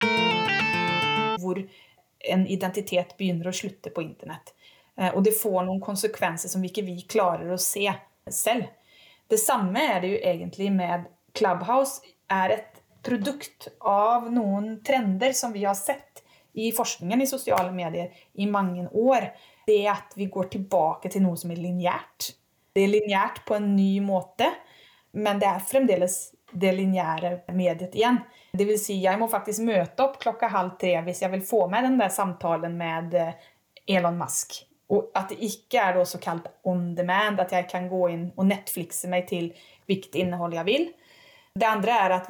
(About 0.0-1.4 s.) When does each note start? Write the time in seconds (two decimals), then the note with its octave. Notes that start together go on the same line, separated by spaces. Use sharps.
0.02 A3 A#4
0.17 F3
0.31 D3 A4
0.45 D3 G4
0.59 A3 A4
0.73 F3
0.87 D3
1.02 D3
1.16 A3